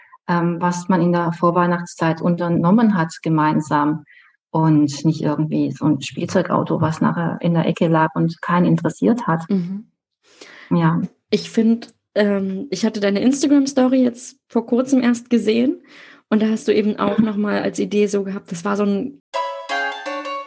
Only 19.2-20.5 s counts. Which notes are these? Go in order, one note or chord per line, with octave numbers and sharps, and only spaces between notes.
C#5 E5 B5 E6
C#4 G#4 F5 G5
A5
D4 C#5 F#5
C#5